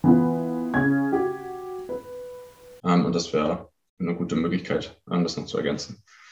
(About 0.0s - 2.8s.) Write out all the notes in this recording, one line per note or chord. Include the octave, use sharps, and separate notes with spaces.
E3 B3 F4 B4
C#3 C#4 G#6
F#4 G4
B4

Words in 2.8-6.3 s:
Ähm, und das wäre eine gute Möglichkeit, das noch zu ergänzen.